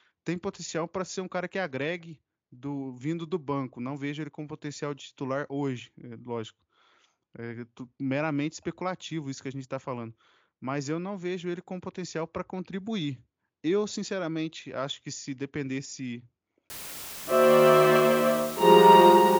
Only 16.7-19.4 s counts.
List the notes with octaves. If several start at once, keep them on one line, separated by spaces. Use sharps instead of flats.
D#3 A#3 F#4 C5 D5 E5
F3 G3 G#3 F#4 A#5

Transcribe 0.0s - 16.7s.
tem potencial para ser um cara que agregue do vindo do banco. Não vejo ele com potencial de titular hoje, é, lógico. É meramente especulativo isso que a gente está falando. Mas eu não vejo ele com potencial para contribuir. Eu, sinceramente, acho que se dependesse